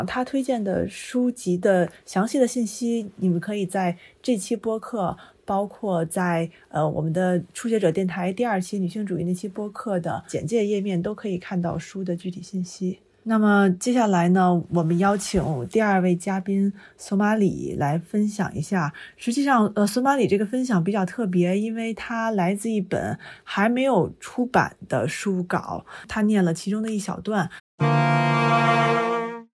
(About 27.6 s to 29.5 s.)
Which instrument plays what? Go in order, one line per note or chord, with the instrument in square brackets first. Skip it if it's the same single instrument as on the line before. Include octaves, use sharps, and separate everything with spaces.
[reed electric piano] D3 [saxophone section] E3 F3 A#3